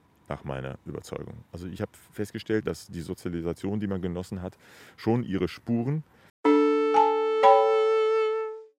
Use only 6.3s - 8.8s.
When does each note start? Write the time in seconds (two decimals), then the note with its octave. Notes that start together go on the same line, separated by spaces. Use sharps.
6.45 D4 A4
6.94 G#5 A5
7.43 C#5 G5 B5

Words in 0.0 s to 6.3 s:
nach meiner Überzeugung. Also ich habe festgestellt, dass die Sozialisation, die man genossen hat, schon ihre Spuren